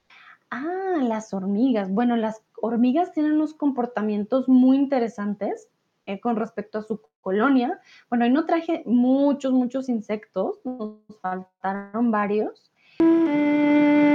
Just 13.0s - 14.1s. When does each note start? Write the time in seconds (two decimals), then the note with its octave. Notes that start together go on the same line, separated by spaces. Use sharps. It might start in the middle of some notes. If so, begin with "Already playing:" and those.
Already playing: E4
13.31 D4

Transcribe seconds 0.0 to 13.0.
Ah, las hormigas. Bueno, las hormigas tienen unos comportamientos muy interesantes eh, con respecto a su colonia. Bueno, hoy no traje muchos, muchos insectos, nos faltaron varios,